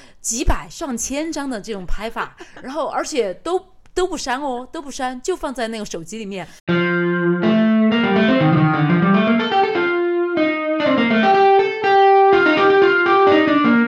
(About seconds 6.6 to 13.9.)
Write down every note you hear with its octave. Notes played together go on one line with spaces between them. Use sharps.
F3
A3
A#3
G3
A3
C4
D#3
F3
D#3
D3
F3
G3
A3
A#3
A4
G4
A4
F4
D#4
D4
C4
A#3
A3
G4
G4
A4
G4
F4
D#4
G4
G4
F4
G4
D4
D#4
D4
A#3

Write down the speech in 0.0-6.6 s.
几百上千张的这种拍法， 然后而且都。都不删哦，都不删，就放在那个手机里面。